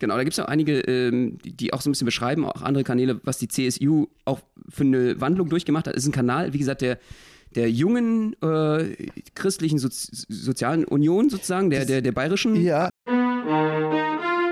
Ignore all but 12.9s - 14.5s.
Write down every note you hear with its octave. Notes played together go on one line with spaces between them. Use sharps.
B3
D#3
D#4
F4